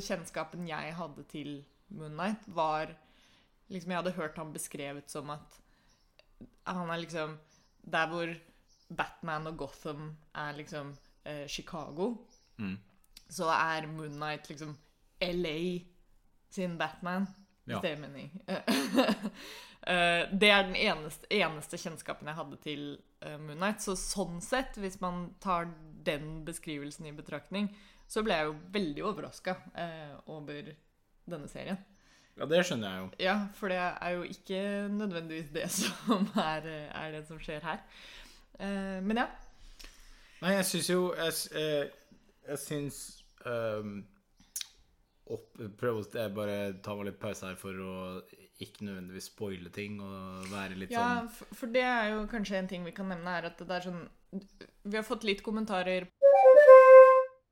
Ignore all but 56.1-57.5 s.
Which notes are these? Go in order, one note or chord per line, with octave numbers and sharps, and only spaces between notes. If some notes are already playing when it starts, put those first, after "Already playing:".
C#5
G5
C5
D5
C5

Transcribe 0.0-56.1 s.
kjennskapen jeg hadde til Moonlight, var liksom Jeg hadde hørt ham beskrevet som at han er liksom Der hvor Batman og Gotham er liksom eh, Chicago, Mm. så er Moonlight liksom LA sin Batman. Ja. Hvis det er mening. Eh, det er den eneste, eneste kjennskapen jeg hadde til Moon Knight Så sånn sett, hvis man tar den beskrivelsen i betraktning, så ble jeg jo veldig overraska over denne serien. Ja, det skjønner jeg jo. Ja, for det er jo ikke nødvendigvis det som er, er det som skjer her. Eh, men ja. Nei, jeg syns jo Jeg, eh, jeg syns ehm, opp, Prøve å jeg bare ta meg litt pause her for å ikke nødvendigvis spoile ting og være litt Ja, sånn for, for det er jo kanskje en ting vi kan nevne, er at det er sånn Vi har fått litt kommentarer